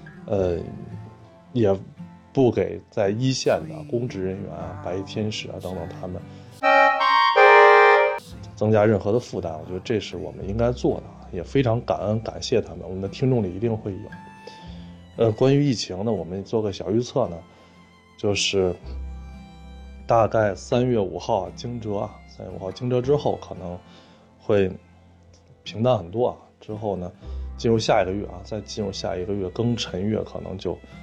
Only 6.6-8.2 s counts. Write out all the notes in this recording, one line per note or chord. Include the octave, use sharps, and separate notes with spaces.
C#4 D#5 G5 E6
A#5 C6 C#6 G6
G#4 A#4 C5 D5 G5